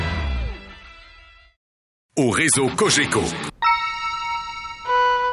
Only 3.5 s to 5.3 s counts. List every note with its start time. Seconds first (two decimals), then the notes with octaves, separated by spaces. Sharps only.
3.62 A#5 E6 C#7
4.87 B4